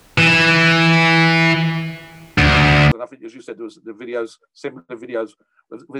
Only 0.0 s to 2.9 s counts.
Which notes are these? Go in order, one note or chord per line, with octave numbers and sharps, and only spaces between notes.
E3
D2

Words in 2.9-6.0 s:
And I think, as you said, there was the videos, similar videos. Was,